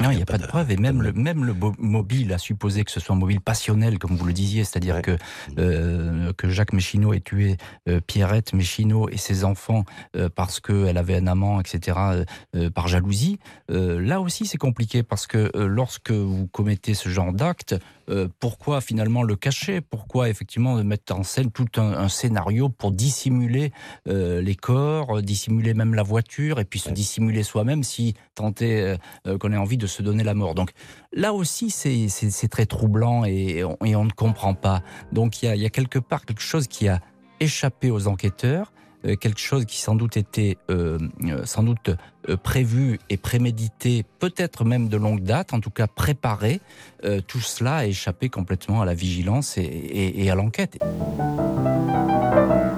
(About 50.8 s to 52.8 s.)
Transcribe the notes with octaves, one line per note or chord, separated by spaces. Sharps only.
E1 D5
D2 E5
D3 F#5
C2 E5
C3
E5
E3
G5
C2 F#5
G5
B2
F#5
C2 C5 D5
B1 E5